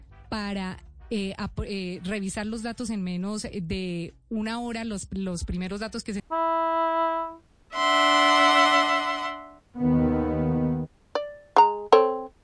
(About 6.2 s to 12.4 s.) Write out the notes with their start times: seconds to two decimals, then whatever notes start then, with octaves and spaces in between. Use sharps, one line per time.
6.32 E4
7.76 D4 E5 F#5 C6
9.78 D#2 D#3 B3
11.15 D5
11.56 G#3 A#5
11.92 C4 A4 C#5